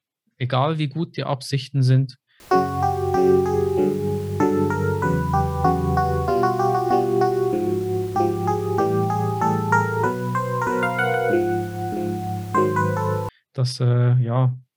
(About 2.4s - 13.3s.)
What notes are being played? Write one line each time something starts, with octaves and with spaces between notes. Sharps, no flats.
F#2 C#3 F#3 F#4
G4
F#2 C#3 F#3 G4
G#4
G2 D3 F#3
G2 D3 F#3 A4
A#4
E2 C#3 F#3 B4
G4
E2 C#3 F#3 F#4
F#4
B2 G3 F4
F#4
G4
F#4
B2 G3 F#4
F#4
G#2 F3
G#2 F3 G4
G#4
A2 E3 G3 G4
G#4
A2 E3 G3 A4
A#4
B2 F#3 B4
C5
A#4
B2 F#3 B4
F5
F#5
F#5
G#2 F3
G#2 F3
G#2 D#3 F#3 C5
B4
A4